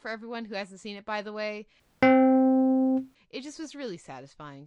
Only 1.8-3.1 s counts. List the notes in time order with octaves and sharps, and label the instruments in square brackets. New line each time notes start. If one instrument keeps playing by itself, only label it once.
[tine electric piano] C4